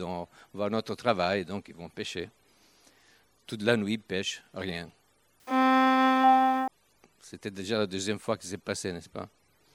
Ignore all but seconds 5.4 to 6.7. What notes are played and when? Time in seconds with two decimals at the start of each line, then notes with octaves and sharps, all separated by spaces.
5.50 C4
6.23 G5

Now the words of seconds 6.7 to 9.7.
C'était déjà la deuxième fois que c'est passé, n'est-ce pas?